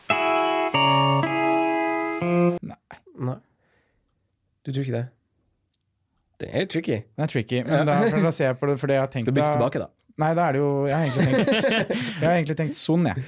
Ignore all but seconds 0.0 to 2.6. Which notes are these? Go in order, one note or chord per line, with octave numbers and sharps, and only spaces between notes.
E4 F#4 G#4 E5
C#3 C#5 D5 A#5
E4 G#4
F3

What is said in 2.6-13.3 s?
Nei. Nei. Du tror ikke det? Det er tricky. Det er tricky. Men da, da ser jeg på det, for det jeg har tenkt Skal bytte tilbake, da. Nei, da er det jo Jeg har egentlig tenkt, jeg har egentlig tenkt Son, jeg,